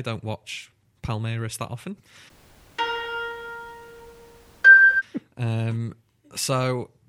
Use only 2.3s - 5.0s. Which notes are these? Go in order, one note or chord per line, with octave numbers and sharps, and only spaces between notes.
A#4
G6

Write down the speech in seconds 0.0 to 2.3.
I don't watch Palmeiras that often.